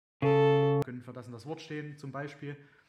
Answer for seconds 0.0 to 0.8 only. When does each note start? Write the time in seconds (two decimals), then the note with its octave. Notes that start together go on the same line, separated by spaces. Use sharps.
0.22 C#3 A4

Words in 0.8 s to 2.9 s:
können für das und das Wort stehen zum Beispiel,